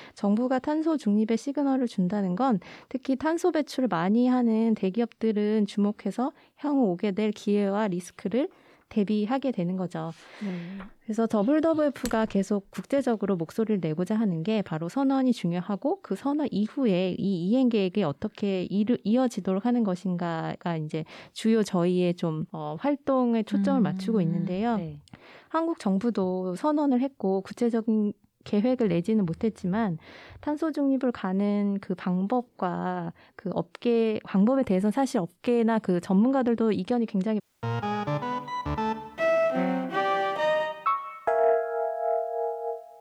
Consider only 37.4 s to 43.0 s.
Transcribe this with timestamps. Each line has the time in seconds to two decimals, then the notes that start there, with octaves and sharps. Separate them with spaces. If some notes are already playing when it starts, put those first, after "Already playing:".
37.63 A#2
37.82 G#3
38.07 D3
38.22 B3
38.48 B5
38.66 D2
38.78 A3
39.19 E5
39.53 F#3 C4
39.91 G4 D5
40.38 D#5 A#5
40.86 C#6 E6
41.27 A#4 E5 F5 G#5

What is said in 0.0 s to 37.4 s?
정부가 탄소 중립의 시그널을 준다는 건 특히 탄소 배출을 많이 하는 대기업들은 주목해서 향후 오게 될 기회와 리스크를 대비하게 되는 거죠. 그래서 WWF가 계속 국제적으로 목소리를 내고자 하는 게 바로 선언이 중요하고 그 선언 이후에 이 이행 계획이 어떻게 이르, 이어지도록 하는 것인가가 이제 주요 저희의 좀 어, 활동에 초점을 음, 맞추고 있는데요. 네. 한국 정부도 선언을 했고 구체적인 계획을 내지는 못했지만 탄소 중립을 가는 그 방법과 그 업계 방법에 대해서 사실 업계나 그 전문가들도 이견이 굉장히